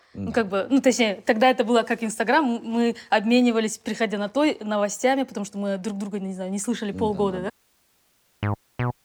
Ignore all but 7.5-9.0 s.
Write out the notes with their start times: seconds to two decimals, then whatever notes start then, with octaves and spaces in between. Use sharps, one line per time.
8.43 G#2
8.79 B2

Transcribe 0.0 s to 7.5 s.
Ну, Да. как бы, ну, точнее, тогда это было как Инстаграм, мы обменивались, приходя на той, новостями, потому что мы друг друга, не знаю, не слышали полгода, да?